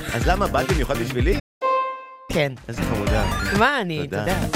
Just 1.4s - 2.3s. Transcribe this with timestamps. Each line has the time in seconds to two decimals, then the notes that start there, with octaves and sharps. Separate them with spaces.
1.62 C5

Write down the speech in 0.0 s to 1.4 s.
אז למה, באת במיוחד בשבילי?